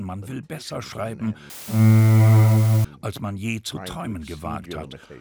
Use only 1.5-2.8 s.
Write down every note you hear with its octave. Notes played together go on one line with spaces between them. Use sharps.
A2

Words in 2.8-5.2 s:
als man je zu träumen gewagt hat.